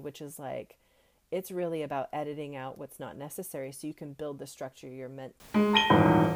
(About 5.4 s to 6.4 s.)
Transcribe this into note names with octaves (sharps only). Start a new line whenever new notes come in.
G#3
A5 A#6 D#7 G7
D#1 E2 G#2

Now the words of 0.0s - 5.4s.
which is like, it's really about editing out what's not necessary so you can build the structure you're meant